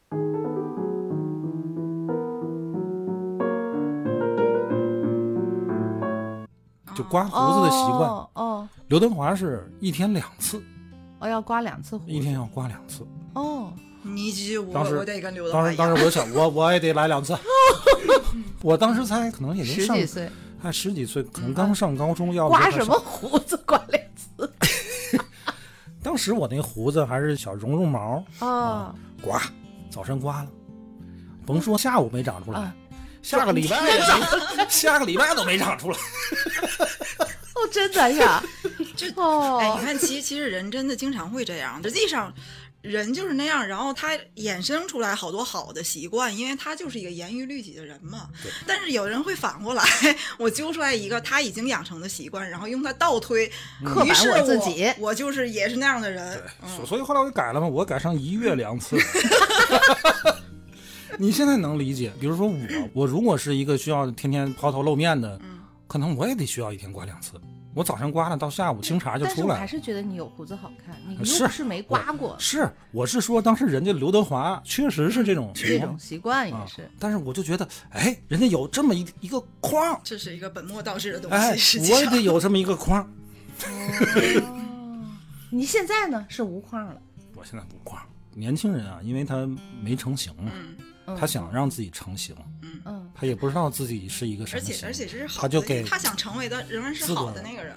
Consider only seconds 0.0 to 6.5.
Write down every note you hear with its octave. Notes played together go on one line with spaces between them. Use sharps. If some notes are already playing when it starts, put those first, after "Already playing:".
D#3 G#4
A4
B3
G4
F#3 G#4
D#3
E3
E3
B3 A#4
E3
F#3
F#3
A#3 C#5
D3
A#2 C5
A#4
G3 A#4
B4
A#2 C5
A#2
F#3
A2
A2 C#5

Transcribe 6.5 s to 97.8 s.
就刮胡子的习惯。哦哦刘德华是一天两次，哦，要刮两次胡子，一天要刮两次。哦，你当时我得跟刘德华当时当时。我就想， 我我也得来两次。我当时猜可能也就上十几岁，还十几岁，可能刚上高中，要不刮什么胡子刮两次当时我那胡子还是小绒绒毛，啊？刮，早晨刮了，甭说下午没长出来，啊下个礼拜 也长，下个礼拜都没长出来。哦，真的呀？这哦，哎，你看，其实其实人真的经常会这样。实际上，人就是那样，然后他衍生出来好多好的习惯，因为他就是一个严于律己的人嘛。但是有人会反过来，我揪出来一个他已经养成的习惯，然后用它倒推，刻板于是我自己我就是也是那样的人。所所以后来我就改了嘛，我改上一月两次。你现在能理解？比如说我，我如果是一个需要天天抛头露面的，可能我也得需要一天刮两次。我早上刮了，到下午清茶就但是我出来了。还是觉得你有胡子好看，你又是不是没刮过，是，我是说，当时人家刘德华确实是这种这种习惯也啊是。，但是我就觉得，哎，人家有这么一一个框，这是一个本末倒置的东西，哎，我也得有这么一个框。你现在呢是无框了，我现在无框。年轻人啊，因为他没成型嘛，他想让自己成型，嗯嗯，他也不知道自己是一个什么型，而且而且这是好的，他就给他想成为的仍然是好的那个人。